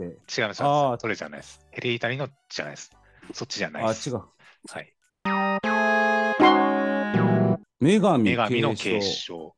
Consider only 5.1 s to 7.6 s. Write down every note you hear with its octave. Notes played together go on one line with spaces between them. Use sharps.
G3 A#5 D#6
A3 G#4 C5
G#3 C#4 D#4 F#4 C6
A#2 E3 F#3 G3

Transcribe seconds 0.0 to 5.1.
違います。あーそれじゃないです。ヘレディタリーのじゃないです。そっちじゃないあ、です。違う。はい。